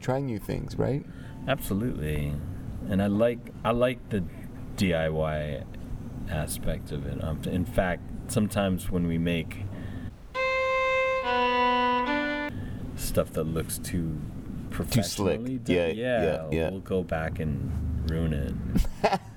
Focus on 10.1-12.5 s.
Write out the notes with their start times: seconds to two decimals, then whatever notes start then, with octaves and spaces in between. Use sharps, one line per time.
10.35 C5
11.24 B3
12.06 D4